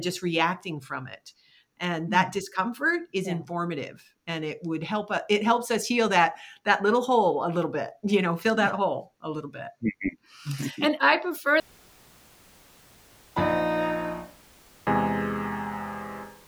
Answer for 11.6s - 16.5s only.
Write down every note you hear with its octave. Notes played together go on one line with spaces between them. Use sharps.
A#1 F3 D#4 B5
E2 C3 G#3 G#5